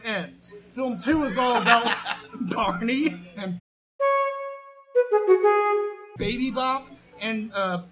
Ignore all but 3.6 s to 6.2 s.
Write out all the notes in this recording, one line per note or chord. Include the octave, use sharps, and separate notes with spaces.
C#5
B4
G#4
F#4
G#4